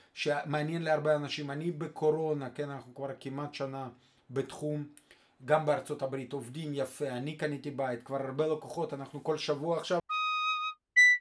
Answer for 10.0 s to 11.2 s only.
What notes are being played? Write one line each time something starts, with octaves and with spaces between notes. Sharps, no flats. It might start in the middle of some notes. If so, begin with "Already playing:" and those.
D#6
B6